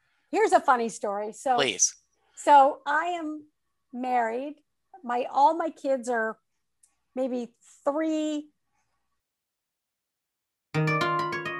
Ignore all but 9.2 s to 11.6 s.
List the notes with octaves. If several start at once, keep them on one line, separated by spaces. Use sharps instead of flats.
D#3
D5
F4
B5
C#5
D#5